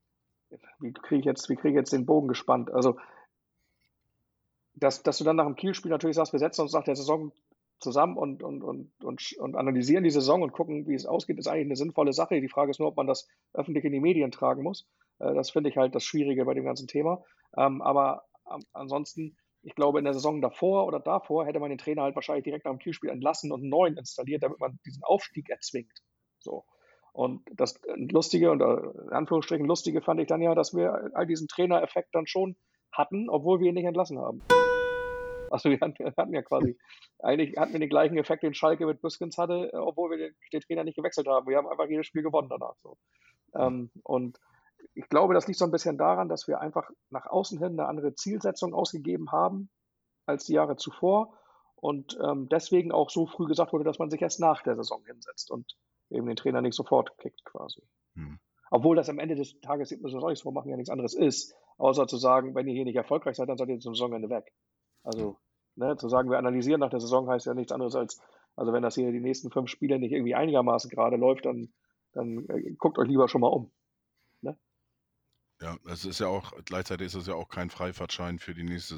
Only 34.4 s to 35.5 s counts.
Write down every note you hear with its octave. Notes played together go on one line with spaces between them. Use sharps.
B4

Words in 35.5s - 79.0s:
Also wir hatten, ja quasi, eigentlich hatten wir den gleichen Effekt, den Schalke mit Büskens hatte, obwohl wir den, den, Trainer nicht gewechselt haben. Wir haben einfach jedes Spiel gewonnen danach. So. Ähm, und ich glaube, das liegt so ein bisschen daran, dass wir einfach nach außen hin eine andere Zielsetzung ausgegeben haben als die Jahre zuvor und ähm, deswegen auch so früh gesagt wurde, dass man sich erst nach der Saison hinsetzt und eben den Trainer nicht sofort kickt quasi. Hm. Obwohl das am Ende des Tages, muss man euch vormachen, ja nichts anderes ist, außer zu sagen, wenn ihr hier nicht erfolgreich seid, dann seid ihr zum Saisonende weg. Also, ne, zu sagen, wir analysieren nach der Saison heißt ja nichts anderes als, Also wenn das hier die nächsten fünf Spiele nicht irgendwie einigermaßen gerade läuft, dann, dann äh, guckt euch lieber schon mal um. Ne? Ja, es ist ja auch, gleichzeitig ist es ja auch kein Freifahrtschein für die nächste